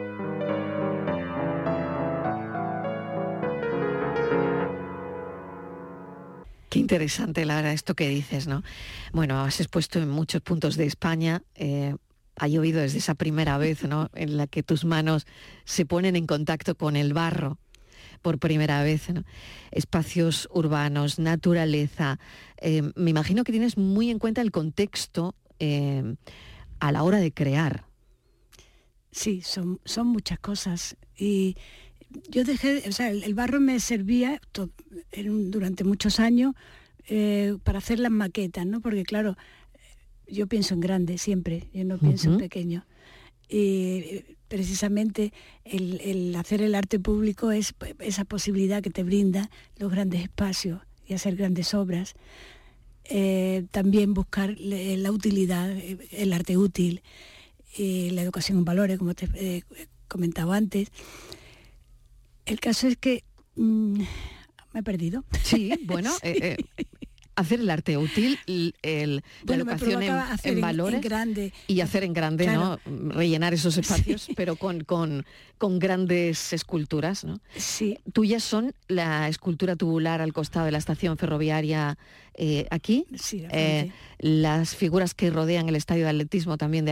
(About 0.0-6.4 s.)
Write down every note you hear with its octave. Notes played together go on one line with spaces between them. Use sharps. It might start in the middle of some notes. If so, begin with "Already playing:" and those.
Already playing: G#2 B4
D#3 G3
D5
G#2 C#5
D#3 G3
F2 D5
C#3 E3
F2 E5
C#3 E3
A2 F#5
E3 G3 F5
A2 C#5
E3 G3
D2 B4
A#4
C#3 F3
G#4
D2 A4
A#4
C#3 F3 A#4
A#4
F#2 B4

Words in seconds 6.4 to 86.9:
Qué interesante, la verdad, esto que dices, ¿no? Bueno, has expuesto en muchos puntos de España. eh, ha llovido desde esa primera vez, ¿no? En la que tus manos se ponen en contacto con el barro por primera vez, ¿no? Espacios urbanos, naturaleza. eh, me imagino que tienes muy en cuenta el contexto eh, a la hora de crear. Sí, son, son muchas cosas. Y yo dejé, o sea, el, el barro me servía en durante muchos años eh, para hacer las maquetas, ¿no? Porque claro, yo pienso en grande siempre, yo no pienso en pequeño. Y precisamente el, el hacer el arte público es esa posibilidad que te brinda los grandes espacios y hacer grandes obras. Eh, también buscar la utilidad, eh, el arte útil, y la educación en valores, como te eh, he comentado antes. El caso es que mm, me he perdido. Sí, bueno, eh, eh, hacer el arte útil, el, Bueno, la educación en, hacer valores en grande. y hacer en grande, Claro. ¿no? Rellenar esos espacios, pero con, con, con grandes esculturas, ¿no? Sí. Tuyas son la escultura tubular al costado de la estación ferroviaria eh, aquí, Sí, la eh, las figuras que rodean el estadio de atletismo también de